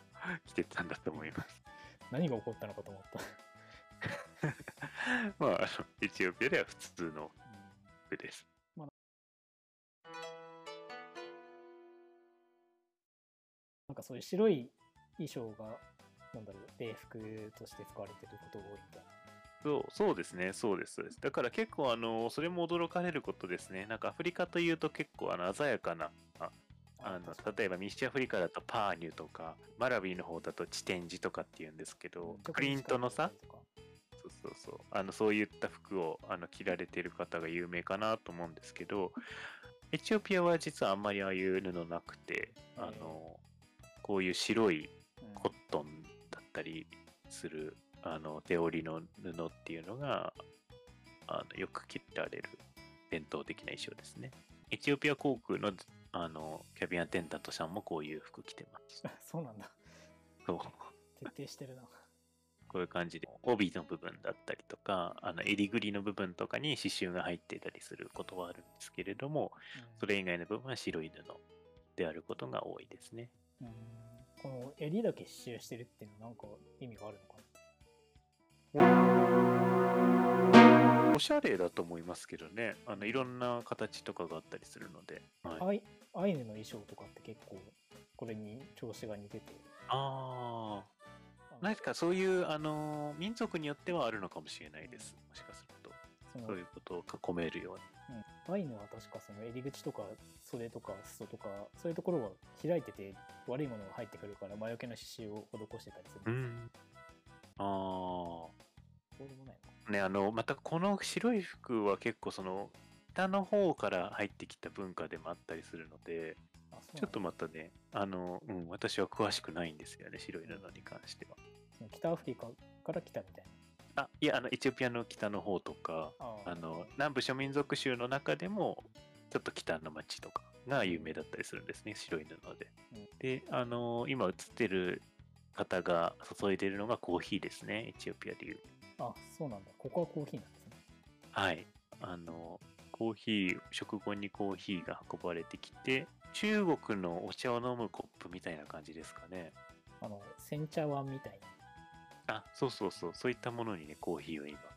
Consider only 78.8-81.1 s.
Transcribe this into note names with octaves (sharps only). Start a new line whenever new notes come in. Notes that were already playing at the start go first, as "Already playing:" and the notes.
Already playing: B2 F#3 B3 F4
B2 A#3 D#4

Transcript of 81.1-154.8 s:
おしゃれだと思いますけどねあのいろんな形とかがあったりするので。はいアイアイヌの衣装とかって結構これに調子が似ててああ、何かそういう、あのー民族によってはあるのかもしれないです。もしかすると。そのそういうことを囲めるように。うんアイヌは確かその襟口とか袖とか裾とかそういうところは開いてて悪いものが入ってくるから魔除けの刺繍を施してたりするんですん。あそうでもないのあ。ね、あの、またこの白い服は結構その、北の方から入ってきた文化でもあったりするので、ちょっとまたね、あの、うん、私は詳しくないんですよね、白い布に関しては。北アフリカから来たみたいあ、いや、あの、エチオピアの北の方とか、あの、南部諸民族州の中でも、ちょっと北の町とかが有名だったりするんですね、白い布で。うんで、あの今映ってる方が注いでるのがコーヒーですね、エチオピアでいう。あそうなんだここはコーヒーなんですねはい。あの、コーヒー、食後にコーヒーが運ばれてきて、中国のお茶を飲むコップみたいな感じですかね。あの煎茶碗みたいなあ、そうそうそう、そういったものにね、コーヒーを今、